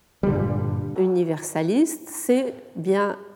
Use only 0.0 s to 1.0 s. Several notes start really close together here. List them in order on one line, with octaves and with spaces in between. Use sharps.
G3 D3 G2 A#2